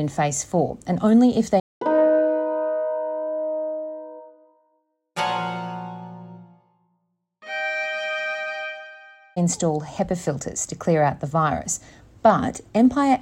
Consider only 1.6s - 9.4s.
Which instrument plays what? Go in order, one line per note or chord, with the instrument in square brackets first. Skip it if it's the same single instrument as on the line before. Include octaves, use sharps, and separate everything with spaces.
[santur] D#4 B4
[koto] A#2 F3 F#3 F5 F#5 G#5
[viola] D#5 G5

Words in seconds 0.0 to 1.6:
in phase four, and only if they